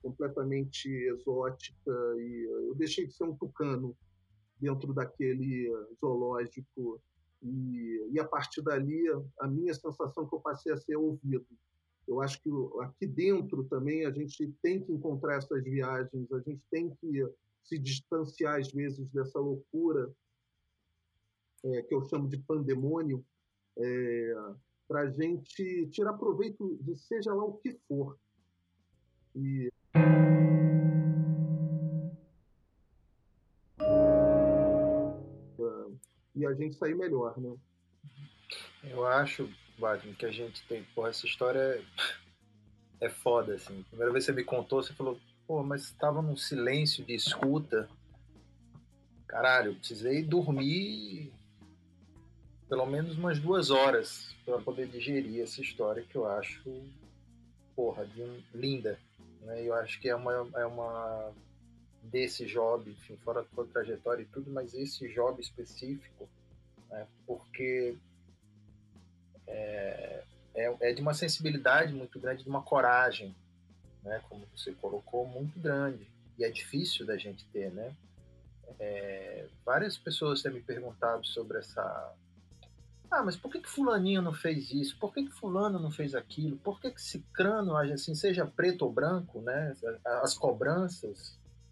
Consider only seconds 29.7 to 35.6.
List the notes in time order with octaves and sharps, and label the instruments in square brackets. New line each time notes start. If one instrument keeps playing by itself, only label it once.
[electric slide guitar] D#3 E3 F#3 D#4 B4 C5
[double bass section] C2 G2 C#3 [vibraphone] D4 D#5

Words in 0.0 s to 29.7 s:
completamente exótica. E eu deixei de ser um tucano dentro daquele zoológico. E, e a partir dali a minha sensação que eu passei a ser ouvido. Eu acho que aqui dentro também a gente tem que encontrar essas viagens a gente tem que se distanciar às vezes dessa loucura é, que eu chamo de pandemônio, é, para a gente tirar proveito de seja lá o que for e,